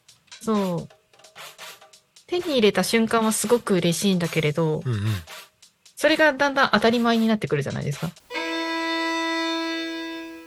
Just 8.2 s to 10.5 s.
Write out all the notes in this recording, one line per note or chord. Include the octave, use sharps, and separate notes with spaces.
E4 B4